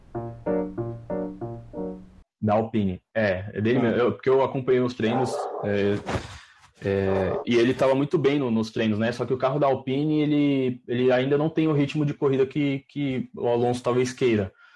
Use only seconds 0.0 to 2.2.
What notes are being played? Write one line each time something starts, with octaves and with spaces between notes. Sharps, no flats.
A#2
F#3 A#3 D4
A#2
F#3 A#3 D4
A#2
F#3 A#3 D4